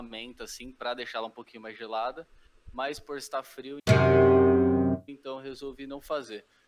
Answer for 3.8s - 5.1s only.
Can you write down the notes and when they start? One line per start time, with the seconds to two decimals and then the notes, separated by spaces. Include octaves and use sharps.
3.87 F#2 C3 D#3